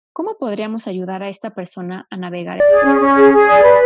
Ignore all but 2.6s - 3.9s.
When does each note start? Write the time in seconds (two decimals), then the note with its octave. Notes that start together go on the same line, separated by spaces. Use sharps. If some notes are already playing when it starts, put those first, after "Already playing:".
Already playing: D5
2.69 G#4
2.84 C#4
3.00 C#4
3.16 G#4
3.32 G#4
3.47 D5
3.62 B4